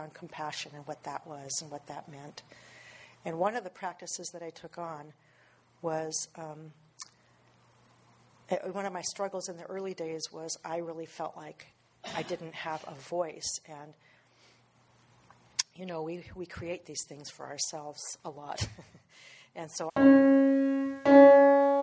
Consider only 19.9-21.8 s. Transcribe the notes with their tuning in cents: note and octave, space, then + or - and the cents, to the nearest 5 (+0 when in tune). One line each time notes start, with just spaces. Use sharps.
C#4 -30
C#4 +15